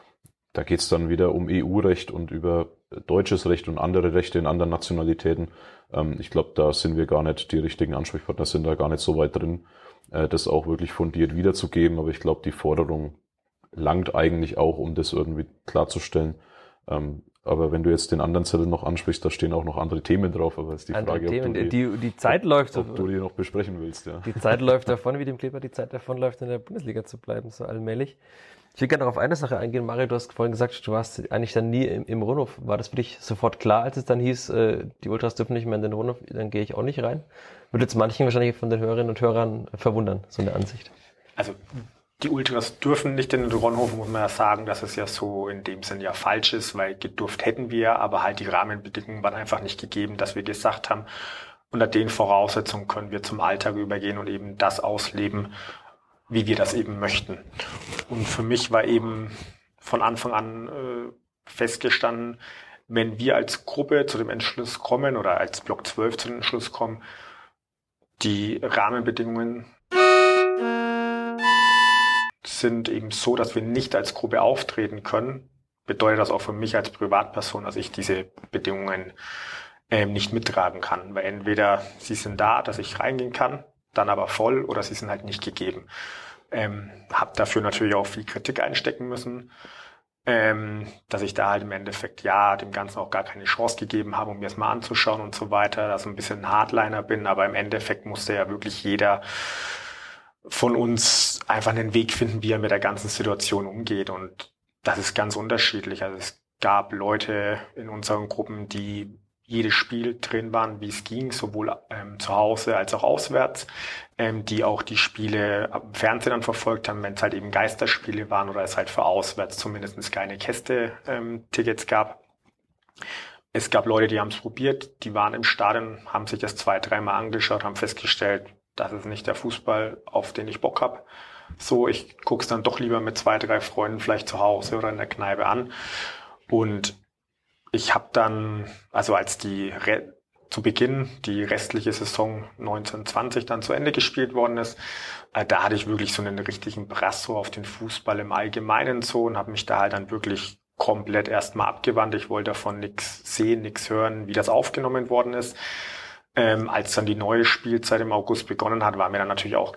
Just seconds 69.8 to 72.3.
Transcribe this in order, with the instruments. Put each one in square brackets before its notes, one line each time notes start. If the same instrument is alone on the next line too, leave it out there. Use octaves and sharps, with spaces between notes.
[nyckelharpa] F#4 D#5
A#3
A5 B5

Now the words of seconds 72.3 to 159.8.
sind eben so, dass wir nicht als Gruppe auftreten können, bedeutet das auch für mich als Privatperson, dass ich diese Bedingungen ähm, nicht mittragen kann. Weil entweder sie sind da, dass ich reingehen kann, dann aber voll, oder sie sind halt nicht gegeben. Ähm, habe dafür natürlich auch viel Kritik einstecken müssen, ähm, dass ich da halt im Endeffekt ja dem Ganzen auch gar keine Chance gegeben habe, um mir das mal anzuschauen und so weiter, dass ich ein bisschen ein Hardliner bin, aber im Endeffekt musste ja wirklich jeder von uns einfach einen Weg finden, wie er mit der ganzen Situation umgeht und das ist ganz unterschiedlich. Also es gab Leute in unseren Gruppen, die jedes Spiel drin waren, wie es ging, sowohl ähm, zu Hause als auch auswärts, ähm, die auch die Spiele am Fernsehen dann verfolgt haben, wenn es halt eben Geisterspiele waren oder es halt für auswärts zumindest keine Käste-Tickets ähm, gab. Es gab Leute, die haben es probiert, die waren im Stadion, haben sich das zwei, dreimal angeschaut, haben festgestellt, das ist nicht der Fußball, auf den ich Bock hab. So, ich guck's dann doch lieber mit zwei, drei Freunden vielleicht zu Hause oder in der Kneipe an. Und ich habe dann, also als die Re zu Beginn die restliche Saison 1920 dann zu Ende gespielt worden ist, äh, da hatte ich wirklich so einen richtigen Brasso auf den Fußball im Allgemeinen so und habe mich da halt dann wirklich komplett erstmal abgewandt. Ich wollte davon nichts sehen, nichts hören, wie das aufgenommen worden ist. Ähm, als dann die neue Spielzeit im August begonnen hat, war mir dann natürlich auch